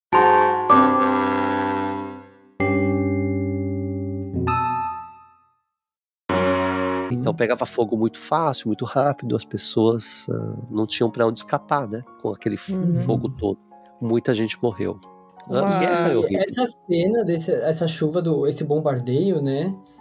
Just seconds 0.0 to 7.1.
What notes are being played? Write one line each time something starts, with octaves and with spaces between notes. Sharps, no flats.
G#2 F#4 A5 C6
G2 C4 D5 D6
G2
G2 C#4 G4 C7
F2 B2
A5 D#6 E6
F#2 F#3 C#4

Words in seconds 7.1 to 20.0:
então pegava fogo muito fácil, muito rápido, as pessoas ah, não tinham para onde escapar, né? Com aquele Uhum. fogo todo. Muita gente morreu. A Uma- guerra é horrível. essa cena, desse, essa chuva, do, esse bombardeio, né?